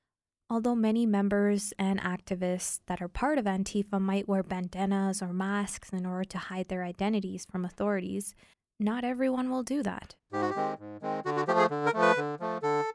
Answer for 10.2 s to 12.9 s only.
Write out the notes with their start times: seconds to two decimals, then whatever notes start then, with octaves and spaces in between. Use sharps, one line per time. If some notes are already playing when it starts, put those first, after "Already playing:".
10.32 G#2 G4
10.41 F#4
10.50 G4
10.56 D#3 G#3 C4
10.79 G#2
11.02 D#3 G#3 C4
11.25 D3 F#4
11.36 F#4
11.48 F3 A3 G4
11.59 G#4
11.70 D3
11.86 A#4
11.94 F3 A3
12.02 B4
12.17 D3
12.40 F3 A3
12.62 D3 A4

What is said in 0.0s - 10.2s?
Although many members and activists that are part of Antifa might wear bandanas or masks in order to hide their identities from authorities, not everyone will do that.